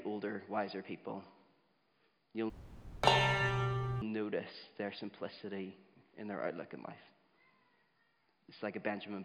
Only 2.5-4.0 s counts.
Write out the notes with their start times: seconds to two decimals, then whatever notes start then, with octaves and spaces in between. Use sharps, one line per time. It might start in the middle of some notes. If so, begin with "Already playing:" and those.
3.03 C3 G3 A4 A#5
3.41 B2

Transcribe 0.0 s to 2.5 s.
older, wiser people, you'll